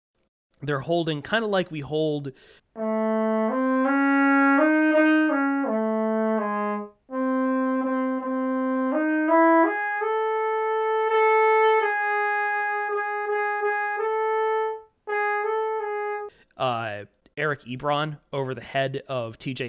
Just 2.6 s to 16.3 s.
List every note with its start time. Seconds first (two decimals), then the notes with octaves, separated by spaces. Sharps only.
2.76 A3
3.49 C4
3.85 C#4
4.58 D#4
4.94 D#4
5.30 C#4
5.66 A3
6.38 G#3
7.12 C4
7.83 C4
8.20 C4
8.92 D#4
9.28 E4
9.64 G#4
10.01 A4
11.10 A4
11.82 G#4
12.90 G#4
13.27 G#4
13.63 G#4
13.99 A4
15.08 G#4
15.44 A4
15.80 G#4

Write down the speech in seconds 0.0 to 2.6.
they're holding kind of like we hold